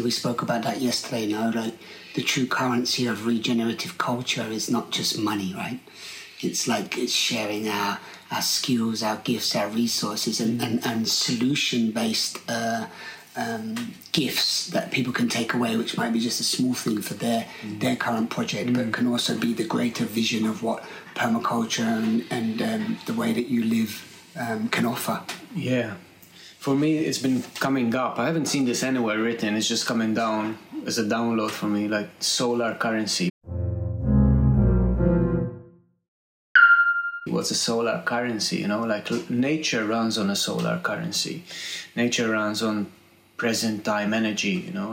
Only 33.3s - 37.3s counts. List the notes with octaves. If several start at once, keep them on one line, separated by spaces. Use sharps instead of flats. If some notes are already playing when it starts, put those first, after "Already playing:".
F2 A2
C#2 G#2 C3 G#3
A#1 F#2 A#2 G3
G#2 B2 E3 F3
F6